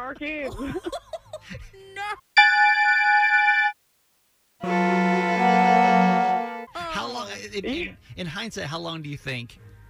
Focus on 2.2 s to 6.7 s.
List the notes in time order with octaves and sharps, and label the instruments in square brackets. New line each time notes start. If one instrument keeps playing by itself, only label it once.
[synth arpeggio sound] G#5 F#6 A6 D7
[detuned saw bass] F#3 [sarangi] F4 [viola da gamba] A4 B4
[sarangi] A#3 [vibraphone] F#5